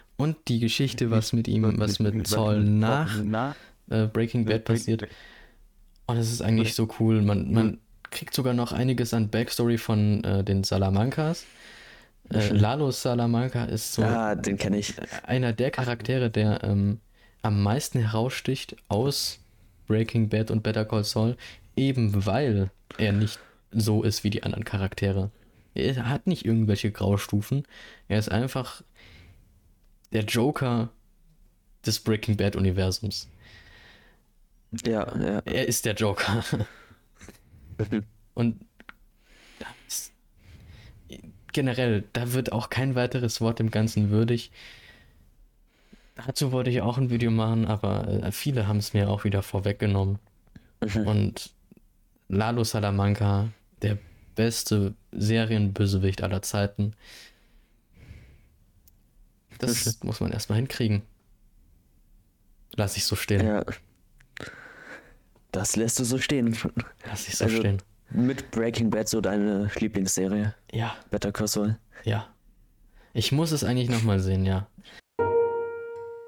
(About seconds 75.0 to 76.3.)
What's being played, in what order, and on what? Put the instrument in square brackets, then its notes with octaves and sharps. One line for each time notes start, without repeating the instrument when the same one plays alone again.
[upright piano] A#4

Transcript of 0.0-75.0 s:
und die Geschichte, was mit ihm, was mit Saul nach Na, äh, Breaking Bad passiert. Und das ist eigentlich so cool. Man, man kriegt sogar noch einiges an Backstory von äh, den Salamancas. Äh, Lalo Salamanca ist so ah, den kenne ich. einer der Charaktere, der ähm, am meisten heraussticht aus Breaking Bad und Better Call Saul, eben weil er nicht so ist wie die anderen Charaktere. Er hat nicht irgendwelche Graustufen. Er ist einfach der Joker des Breaking Bad Universums. Ja, ja. Er ist der Joker. Und da ist, generell, da wird auch kein weiteres Wort dem Ganzen würdig. Dazu wollte ich auch ein Video machen, aber äh, viele haben es mir auch wieder vorweggenommen. Und Lalo Salamanca, der beste Serienbösewicht aller Zeiten. Das muss man erstmal hinkriegen. Lass ich so stehen. ja. Das lässt du so stehen. Lass ich so Also, stehen. Mit Breaking Bad so deine Lieblingsserie. Ja, Better Call Saul. ja. Ich muss es eigentlich nochmal sehen, ja.